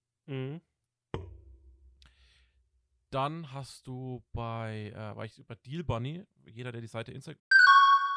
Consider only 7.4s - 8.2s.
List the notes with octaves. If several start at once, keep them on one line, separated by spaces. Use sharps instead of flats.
G6
F#6
C#6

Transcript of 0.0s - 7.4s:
Mhm. Dann hast du bei, äh, war ich über Deal Bunny, jeder, der die Seite Insta